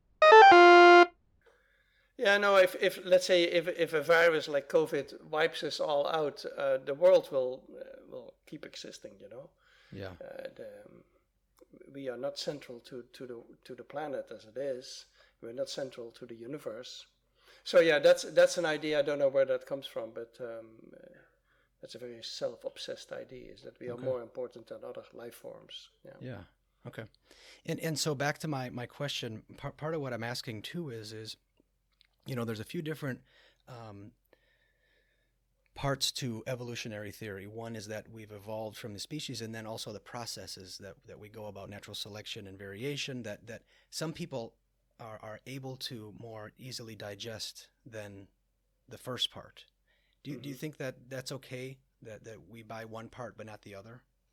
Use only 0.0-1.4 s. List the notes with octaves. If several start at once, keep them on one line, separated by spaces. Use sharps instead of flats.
D#5
A4
G5
F4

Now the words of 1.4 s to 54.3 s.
Yeah, no. If, if let's say if, if a virus like COVID wipes us all out, uh, the world will uh, will keep existing. You know. Yeah. Uh, the, um, we are not central to, to the to the planet as it is. We're not central to the universe. So yeah, that's that's an idea. I don't know where that comes from, but um, uh, that's a very self-obsessed idea: is that we are more important than other life forms. Yeah. Yeah. Okay. And and so back to my my question. Part part of what I'm asking too is is, you know, there's a few different. Um, parts to evolutionary theory. One is that we've evolved from the species, and then also the processes that, that we go about natural selection and variation. That that some people are, are able to more easily digest than the first part. Do you, mm-hmm. do you mm-hmm. think that that's okay that, that we buy one part but not the other?